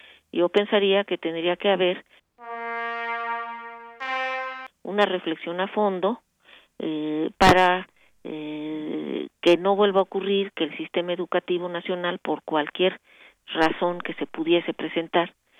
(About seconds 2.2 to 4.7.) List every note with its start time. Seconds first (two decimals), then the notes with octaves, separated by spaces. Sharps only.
2.40 A#3
4.00 C4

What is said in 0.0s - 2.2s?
yo pensaría que tendría que haber